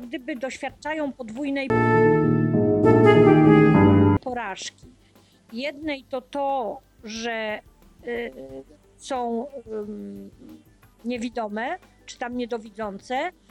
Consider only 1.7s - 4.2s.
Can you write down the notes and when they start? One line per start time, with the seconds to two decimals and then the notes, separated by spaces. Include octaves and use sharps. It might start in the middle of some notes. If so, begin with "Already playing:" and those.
Already playing: A#1 A4
1.93 D#3
2.23 A#1
2.53 G#2
2.83 A#1 A4
3.04 G#4
3.15 D#3
3.24 G4
3.44 A1 G#4
3.74 G2